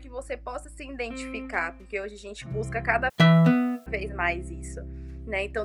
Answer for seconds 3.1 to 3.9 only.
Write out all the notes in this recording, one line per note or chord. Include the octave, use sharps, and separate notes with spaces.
E3 E5
B3